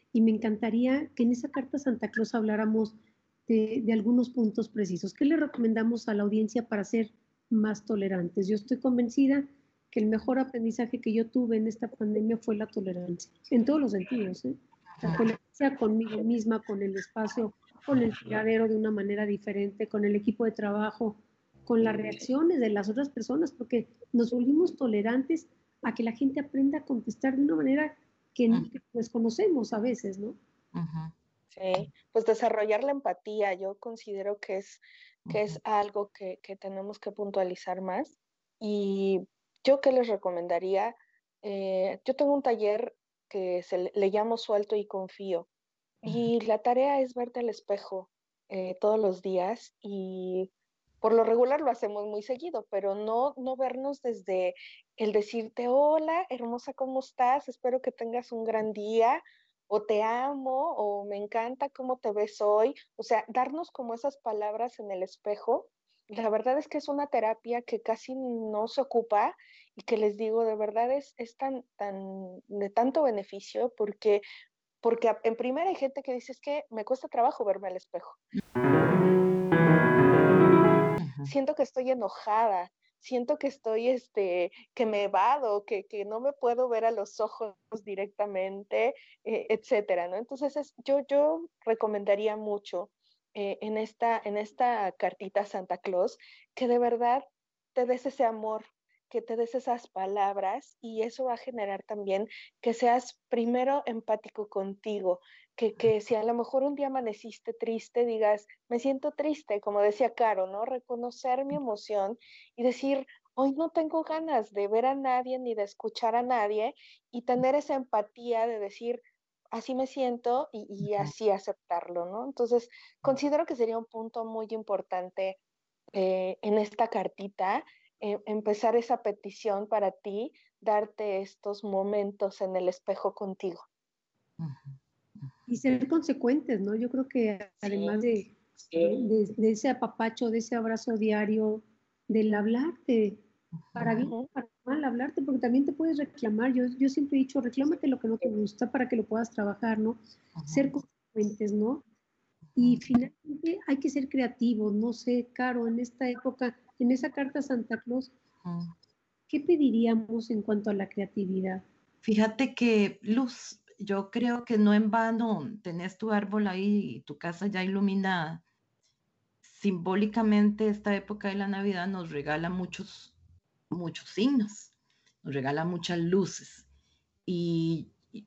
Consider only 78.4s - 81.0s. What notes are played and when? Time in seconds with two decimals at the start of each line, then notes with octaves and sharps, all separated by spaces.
78.55 B2
78.64 C#3
78.73 D#3
78.81 E3
78.91 F#3
79.52 E3
79.67 D#3
79.83 B2
79.98 C#3
80.13 D#3
80.29 F#3
80.40 E4
80.52 E4
80.64 G#4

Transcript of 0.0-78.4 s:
y me encantaría que en esa carta Santa Claus habláramos de, de algunos puntos precisos. ¿Qué le recomendamos a la audiencia para ser más tolerantes? Yo estoy convencida que el mejor aprendizaje que yo tuve en esta pandemia fue la tolerancia, en todos los sentidos, ¿eh? la tolerancia conmigo misma, con el espacio, con el tiradero de una manera diferente, con el equipo de trabajo, con las reacciones de las otras personas, porque nos volvimos tolerantes a que la gente aprenda a contestar de una manera que, desconocemos a veces, ¿no? Sí, pues desarrollar la empatía, yo considero que es, que es algo que, que tenemos que puntualizar más. Y yo qué les recomendaría, eh, yo tengo un taller que se le, llamo Suelto y Confío. Y la tarea es verte al espejo eh, todos los días y por lo regular lo hacemos muy seguido, pero no, no vernos desde el decirte, hola, hermosa, ¿cómo estás? Espero que tengas un gran día, o te amo, o me encanta cómo te ves hoy. O sea, darnos como esas palabras en el espejo la verdad es que es una terapia que casi no se ocupa y que les digo, de verdad es, es tan, tan, de tanto beneficio porque, porque en primera hay gente que dice es que me cuesta trabajo verme al espejo.